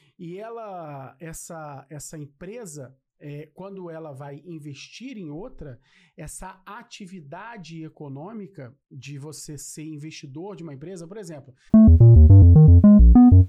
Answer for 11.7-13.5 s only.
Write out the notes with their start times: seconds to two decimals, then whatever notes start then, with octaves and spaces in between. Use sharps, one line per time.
11.74 A3
11.87 E2
12.00 A#2
12.16 D#2
12.30 G2
12.42 F2
12.55 D#3
12.68 F2
12.84 G#3
12.99 A#1
13.15 B3
13.32 F#2